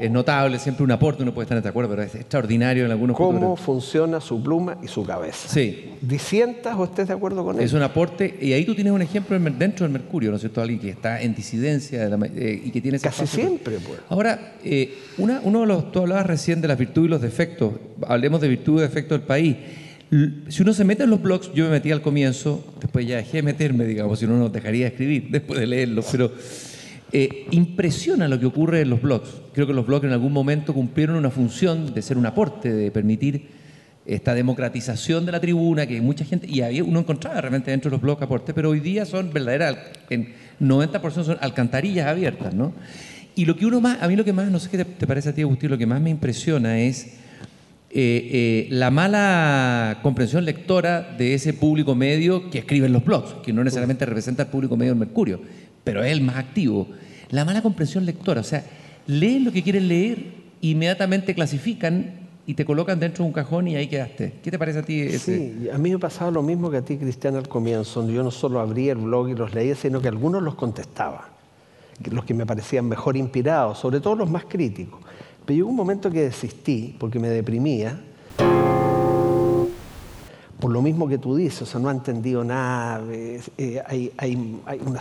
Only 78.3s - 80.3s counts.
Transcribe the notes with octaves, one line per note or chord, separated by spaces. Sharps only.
F2 A2 C#3 F3